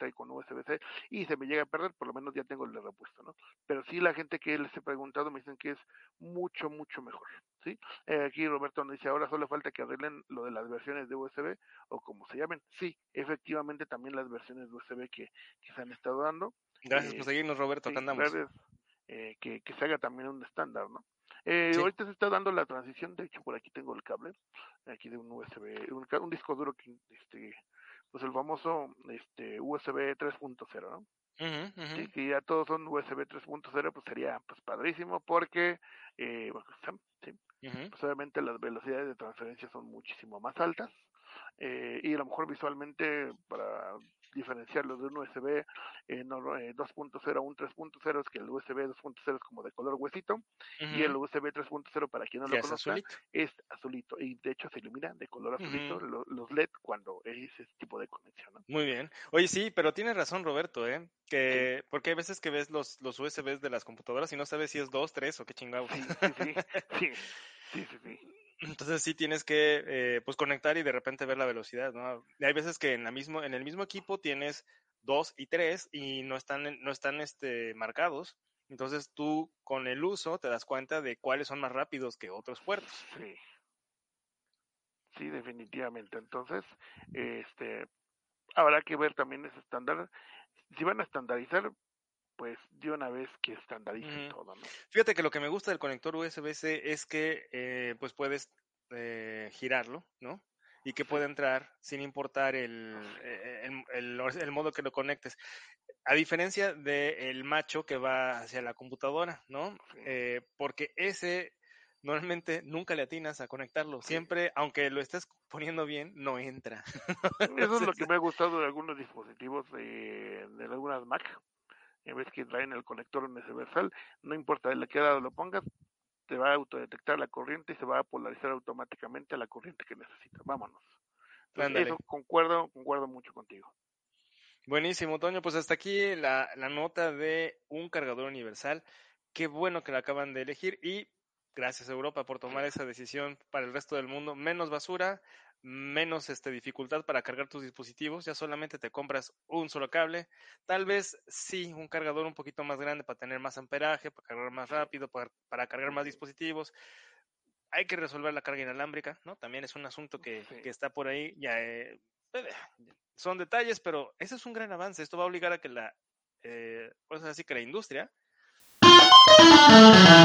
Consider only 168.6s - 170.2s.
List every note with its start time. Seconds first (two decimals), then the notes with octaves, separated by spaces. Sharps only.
168.84 F4
168.99 F#5
169.12 C6
169.28 D#5
169.39 E4
169.51 D4
169.69 A3
169.93 F#3
170.05 E3